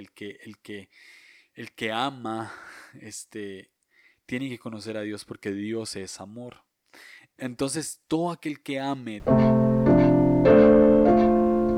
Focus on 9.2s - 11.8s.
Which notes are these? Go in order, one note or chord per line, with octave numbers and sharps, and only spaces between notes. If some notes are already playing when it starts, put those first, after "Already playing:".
C3 A3 C4
C3 F3 D4
A3 D4 A4 C5
A3 F4 C5 F5